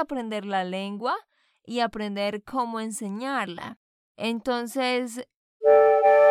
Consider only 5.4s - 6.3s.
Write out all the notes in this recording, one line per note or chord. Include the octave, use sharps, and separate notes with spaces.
A4 D5 G5
A4 D5 G5